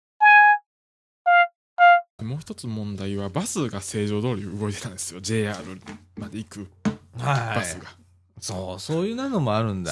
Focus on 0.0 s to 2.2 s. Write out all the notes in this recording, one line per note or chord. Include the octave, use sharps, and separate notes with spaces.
G#5
F5
F5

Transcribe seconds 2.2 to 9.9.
でもう一つ問題はバスが正常通り動いてたんですよ。JR まで行く。はい。バスが、そう、そういうのもあるんだ。